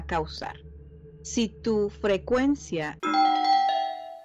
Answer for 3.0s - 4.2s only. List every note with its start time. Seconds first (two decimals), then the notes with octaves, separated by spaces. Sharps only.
3.03 A3 D#4 F#4 E6
3.14 G5
3.25 F#5
3.36 F#5
3.45 G5
3.53 F#5
3.69 E5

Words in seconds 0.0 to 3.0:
a causar. Si tu frecuencia